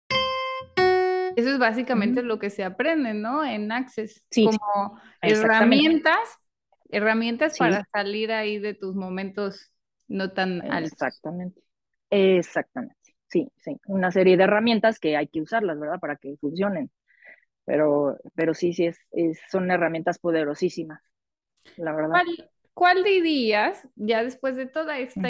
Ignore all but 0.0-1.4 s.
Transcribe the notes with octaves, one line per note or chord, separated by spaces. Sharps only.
C5 C6
F#4